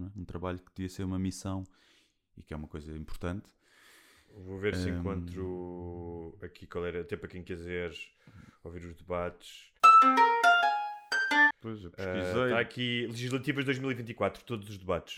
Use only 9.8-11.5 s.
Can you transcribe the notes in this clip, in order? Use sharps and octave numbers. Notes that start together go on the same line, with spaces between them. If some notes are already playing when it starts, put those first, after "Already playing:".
E6
C4
A#4
F5
G#5
G6
D4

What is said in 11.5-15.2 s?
Pois, eu Ah, Está aqui Legislativas 2024, todos os debates.